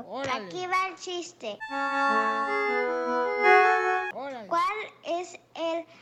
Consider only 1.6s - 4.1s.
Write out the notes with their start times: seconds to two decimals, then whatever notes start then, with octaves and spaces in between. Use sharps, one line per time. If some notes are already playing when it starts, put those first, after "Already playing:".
Already playing: A5
1.71 C#4
1.90 C#4
2.09 A3
2.28 C#4
2.47 G#4
2.67 B3
2.87 E4
3.06 B3
3.25 G#4
3.43 F#4 G#5
3.63 A4
3.83 F#4